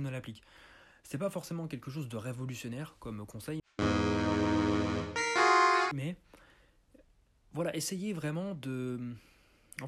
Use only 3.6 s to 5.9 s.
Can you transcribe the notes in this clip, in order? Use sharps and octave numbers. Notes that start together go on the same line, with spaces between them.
E2 G#2 D#4
A#4 B6 C7
F4 F#4 G#4 C6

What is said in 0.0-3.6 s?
ne l'applique. C'est pas forcément quelque chose de révolutionnaire comme conseil,